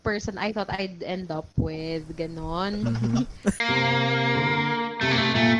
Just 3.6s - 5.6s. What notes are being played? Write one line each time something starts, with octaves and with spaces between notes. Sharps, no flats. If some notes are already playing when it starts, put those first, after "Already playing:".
Already playing: A#3
C3
D3
C3 A3
A#3
C3 A3
A#2 A3